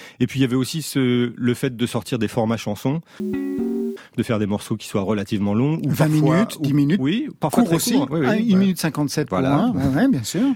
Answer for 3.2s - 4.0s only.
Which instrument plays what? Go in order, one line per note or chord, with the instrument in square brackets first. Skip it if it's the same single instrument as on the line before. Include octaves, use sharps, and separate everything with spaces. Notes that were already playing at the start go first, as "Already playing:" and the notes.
Already playing: [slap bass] G#3 [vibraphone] F#4
[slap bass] C#4
[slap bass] A#3 [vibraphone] G4